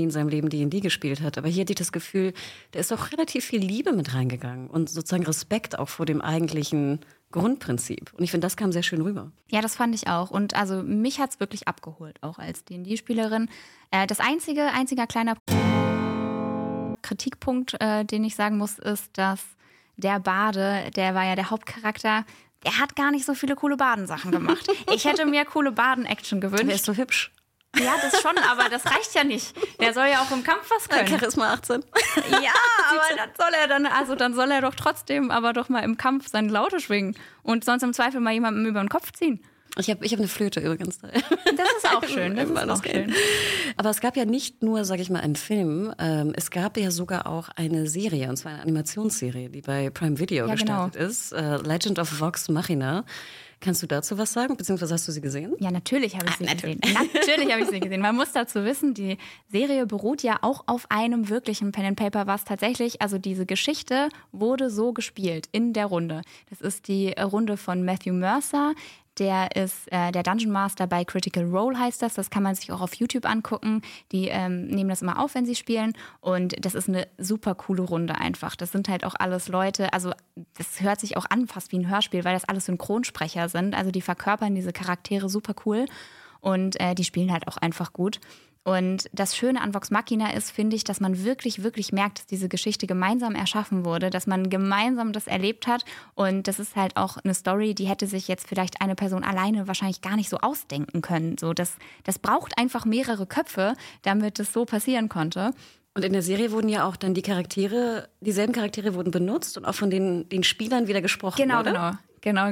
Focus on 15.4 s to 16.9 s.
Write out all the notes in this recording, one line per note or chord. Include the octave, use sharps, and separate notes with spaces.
G#2 C3 F3 A3 G#4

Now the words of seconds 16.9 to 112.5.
Kritikpunkt, äh, den ich sagen muss, ist, dass der Bade, der war ja der Hauptcharakter, der hat gar nicht so viele coole Badensachen gemacht. Ich hätte mir coole Baden-Action gewünscht. Der ist so hübsch. Ja, das schon, aber das reicht ja nicht. Der soll ja auch im Kampf was können. Charisma 18. Ja, aber dann soll er dann, also dann soll er doch trotzdem aber doch mal im Kampf seine Laute schwingen und sonst im Zweifel mal jemandem über den Kopf ziehen. Ich habe ich hab eine Flöte übrigens. Das ist auch schön. Das ist auch schön. Aber es gab ja nicht nur, sage ich mal, einen Film. Ähm, es gab ja sogar auch eine Serie, und zwar eine Animationsserie, die bei Prime Video Ja, gestartet genau. ist. Äh, Legend of Vox Machina. Kannst du dazu was sagen? Beziehungsweise hast du sie gesehen? Ja, natürlich habe ich sie natürlich. gesehen. Natürlich habe ich sie gesehen. Man muss dazu wissen, die Serie beruht ja auch auf einem wirklichen Pen and Paper, was tatsächlich, also diese Geschichte wurde so gespielt in der Runde. Das ist die Runde von Matthew Mercer. Der ist äh, der Dungeon Master bei Critical Role heißt das. Das kann man sich auch auf YouTube angucken. Die ähm, nehmen das immer auf, wenn sie spielen. Und das ist eine super coole Runde einfach. Das sind halt auch alles Leute. Also das hört sich auch an fast wie ein Hörspiel, weil das alles Synchronsprecher sind. Also die verkörpern diese Charaktere super cool. Und äh, die spielen halt auch einfach gut. Und das Schöne an Vox Machina ist, finde ich, dass man wirklich, wirklich merkt, dass diese Geschichte gemeinsam erschaffen wurde, dass man gemeinsam das erlebt hat. Und das ist halt auch eine Story, die hätte sich jetzt vielleicht eine Person alleine wahrscheinlich gar nicht so ausdenken können. So, das, das braucht einfach mehrere Köpfe, damit es so passieren konnte. Und in der Serie wurden ja auch dann die Charaktere, dieselben Charaktere wurden benutzt und auch von den, den Spielern wieder gesprochen. Genau, oder? genau. Genau,